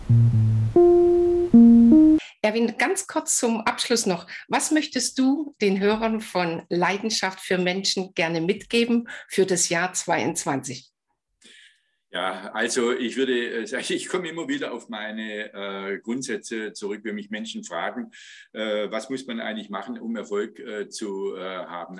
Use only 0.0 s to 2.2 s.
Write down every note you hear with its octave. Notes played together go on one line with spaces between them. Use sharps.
A#2
A2
F4
A#3
D#4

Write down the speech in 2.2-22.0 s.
Erwin, ganz kurz zum Abschluss noch. Was möchtest du den Hörern von Leidenschaft für Menschen gerne mitgeben für das Jahr 22? Ja, also ich würde sagen, ich komme immer wieder auf meine äh, Grundsätze zurück, wenn mich Menschen fragen, äh, was muss man eigentlich machen, um Erfolg äh, zu äh, haben.